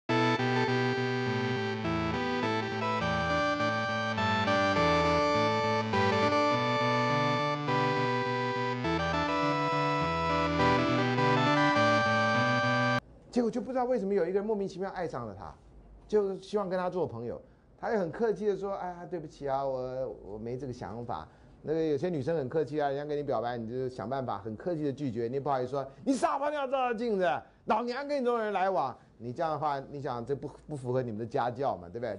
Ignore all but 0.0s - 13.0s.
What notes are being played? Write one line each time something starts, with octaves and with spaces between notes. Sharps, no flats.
B2 E4 A4
B2 G4
A4
B2 G4
B2
A2
A2
E2 E4
B3 G4
A2 E4 A4
G4
A2
B4 E5
E2 D5 G5
D4
A2 D5 G5
A2
G2 E5 A5
D4 D5 G5
E2 A4 D5
D4
A2
A2
G2 G4 B4
A4 D5
D4
A4 D5
B2
B2
D3
D3
B2 G4 B4
B2
B2
B2
E2 E4 A4
D5 G5
D4 E5 A5
B4 E5
D3
D3
E2
D4
B2 G4 B4
E4
B2
G4
D3 G4 B4
E5 A5
D4
G5 B5
A2 D5 G5
A2
B2
B2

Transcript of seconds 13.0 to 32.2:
结果就不知道为什么有一个人莫名其妙爱上了他，就希望跟他做朋友，他也很客气的说哎呀对不起啊，我我没这个想法。那个有些女生很客气啊，人家跟你表白，你就想办法很客气的拒绝，你不好意思说你傻吧，你要照照镜子，老娘跟你这种人来往，你这样的话，你想这不不符合你们的家教嘛，对不对？